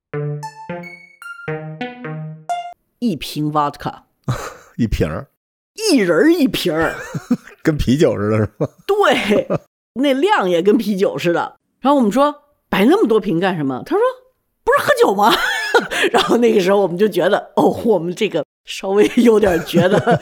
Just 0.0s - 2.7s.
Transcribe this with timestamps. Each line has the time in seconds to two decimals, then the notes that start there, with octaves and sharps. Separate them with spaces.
0.14 D3
0.43 A5
0.69 F3
0.83 C#7
1.22 F6
1.48 D#3
1.81 B3
2.04 D#3
2.49 F5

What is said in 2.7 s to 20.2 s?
一瓶 vodka，一瓶儿，一人一瓶儿。跟啤酒似的，是吗？对，那量也跟啤酒似的。然后我们说摆那么多瓶干什么？他说不是喝酒吗？然后那个时候我们就觉得，哦，我们这个稍微有点觉得